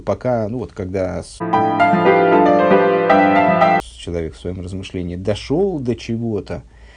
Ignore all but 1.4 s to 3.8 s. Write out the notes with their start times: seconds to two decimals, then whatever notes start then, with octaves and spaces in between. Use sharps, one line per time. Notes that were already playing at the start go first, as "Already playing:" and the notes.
Already playing: A2 F3 B5
1.53 A2 G5 B5
1.79 F5 A5
1.93 F3
2.05 G4 B4
2.31 G2 F4 A4
2.46 D5
2.59 C5
2.70 F3 G4 B4
3.09 G2 E5 G5
3.35 F5 A5
3.48 F3
3.61 E5 G5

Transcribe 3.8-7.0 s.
человек в своем размышлении дошел до чего-то,